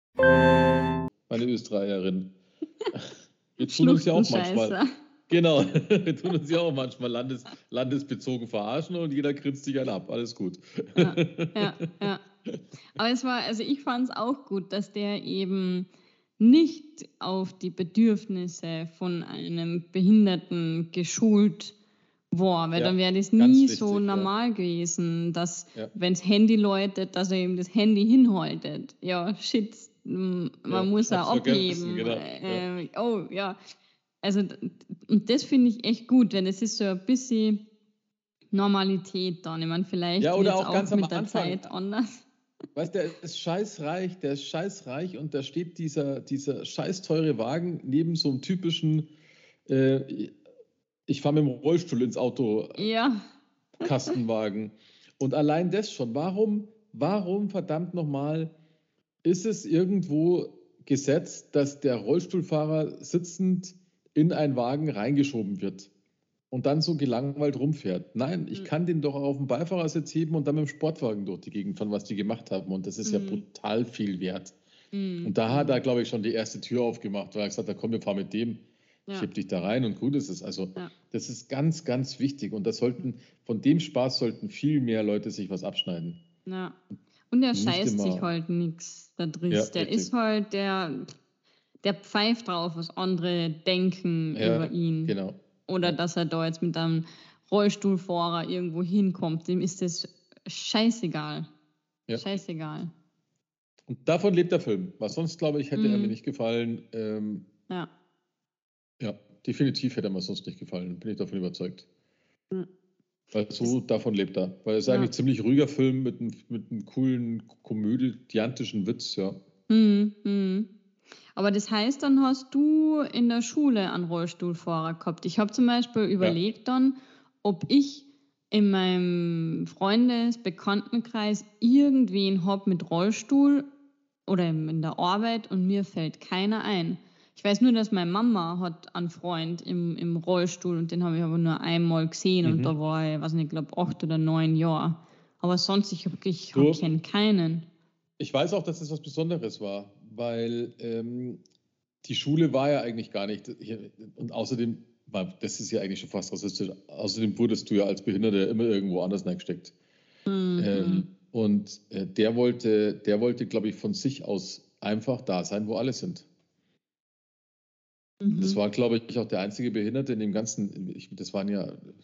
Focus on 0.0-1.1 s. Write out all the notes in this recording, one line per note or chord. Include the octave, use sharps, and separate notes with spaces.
E2 C3 C5 A5 G6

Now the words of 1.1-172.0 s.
meine Österreicherin. Wir tun uns ja auch manchmal. Genau, wir tun uns ja auch manchmal landes, landesbezogen verarschen und jeder grinst sich einen ab. Alles gut. Ja, ja, ja. Aber es war, also ich fand es auch gut, dass der eben nicht auf die Bedürfnisse von einem Behinderten geschult war, weil ja, dann wäre das nie wichtig, so normal ja. gewesen, dass ja. wenn das Handy läutet, dass er eben das Handy hinhaltet. Ja, shit, man muss er abheben. Genau. Äh, oh ja, also und das finde ich echt gut, denn es ist so ein bisschen Normalität dann. Ich meine, vielleicht ja, oder auch, auch mit der Anfang. Zeit anders. Weißt du, der ist scheißreich, der ist scheißreich und da steht dieser, dieser scheiß teure Wagen neben so einem typischen, äh, ich fahre mit dem Rollstuhl ins Auto, ja. Kastenwagen. Und allein das schon, warum, warum verdammt nochmal ist es irgendwo gesetzt, dass der Rollstuhlfahrer sitzend in einen Wagen reingeschoben wird? Und dann so gelangweilt rumfährt. Nein, ich mhm. kann den doch auf dem Beifahrersitz heben und dann mit dem Sportwagen durch die Gegend fahren, was die gemacht haben. Und das ist mhm. ja brutal viel wert. Mhm. Und da hat er, glaube ich, schon die erste Tür aufgemacht, weil er gesagt hat, komm, wir fahren mit dem. Ja. Ich heb dich da rein und gut ist es. Also ja. das ist ganz, ganz wichtig. Und das sollten, von dem Spaß sollten viel mehr Leute sich was abschneiden. Ja. Und er scheißt sich halt nichts da drin. Ja, der richtig. ist halt, der, der pfeift drauf, was andere denken über ihn. Genau oder dass er da jetzt mit einem Rollstuhlfahrer irgendwo hinkommt. Dem ist das scheißegal. Ja. Scheißegal. Und davon lebt der Film. Was sonst, glaube ich, hätte mhm. er mir nicht gefallen. Ähm, ja. Ja, definitiv hätte er mir sonst nicht gefallen. Bin ich davon überzeugt. Mhm. Weil so davon lebt er. Weil es ist ja. eigentlich ein ziemlich ruhiger Film mit einem, mit einem coolen komödiantischen Witz, ja. Mhm. Aber das heißt, dann hast du in der Schule einen Rollstuhlfahrer gehabt. Ich habe zum Beispiel überlegt ja. dann, ob ich in meinem Freundes-, Bekanntenkreis irgendwen habe mit Rollstuhl oder in der Arbeit und mir fällt keiner ein. Ich weiß nur, dass meine Mama hat einen Freund im, im Rollstuhl und den habe ich aber nur einmal gesehen mhm. und da war ich, weiß nicht, ich glaube acht oder neun Jahre. Aber sonst, ich, ich, ich kenne keinen. Ich weiß auch, dass das was Besonderes war, weil ähm, die Schule war ja eigentlich gar nicht, und außerdem, das ist ja eigentlich schon fast rassistisch, außerdem wurdest du ja als Behinderter immer irgendwo anders reingesteckt. Mhm. Ähm, und äh, der wollte, der wollte, glaube ich, von sich aus einfach da sein, wo alle sind. Mhm. Das war, glaube ich, auch der einzige Behinderte in dem ganzen, ich, das waren ja,